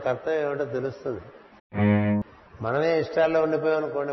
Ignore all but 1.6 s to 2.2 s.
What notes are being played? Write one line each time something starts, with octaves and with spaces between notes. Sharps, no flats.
G#2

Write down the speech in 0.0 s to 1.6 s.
కర్తవ్యం ఏమిటో తెలుస్తుంది.